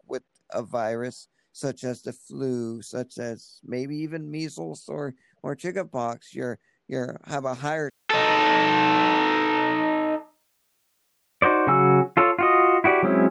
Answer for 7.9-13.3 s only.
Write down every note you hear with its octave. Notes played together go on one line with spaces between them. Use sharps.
D#4 A4
D#4 F#4 C5 D5
C#3 F#3 F#4 G#5 E6
F4 A4 C#5
F4 F#4 D#5
E4 F#4 G4 D5
F#3 G#3 C4 C#4 E4